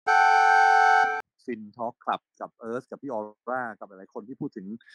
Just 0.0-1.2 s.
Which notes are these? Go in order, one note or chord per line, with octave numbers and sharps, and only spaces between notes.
A4 F#5 G5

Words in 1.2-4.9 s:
ฟินทอ l คลับกับเอิร์ธกับพี่ออ ร่ากับหลายๆคนที่พูดถึง